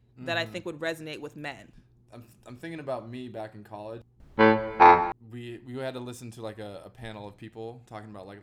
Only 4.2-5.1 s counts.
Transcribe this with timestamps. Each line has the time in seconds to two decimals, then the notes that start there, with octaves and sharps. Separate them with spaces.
4.39 A2
4.80 F2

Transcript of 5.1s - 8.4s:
We we had to listen to like a, a panel of people talking about like